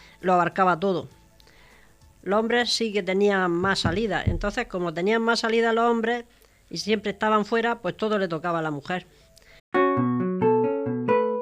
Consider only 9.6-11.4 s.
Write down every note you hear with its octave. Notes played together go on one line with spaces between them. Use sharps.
C#4 F#4
B2
F#3
B2 A4
C#4
B2
A3 B4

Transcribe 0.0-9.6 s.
lo abarcaba todo. Los hombres sí que tenían más salida, entonces como tenían más salida los hombres y siempre estaban fuera, pues todo le tocaba a la mujer.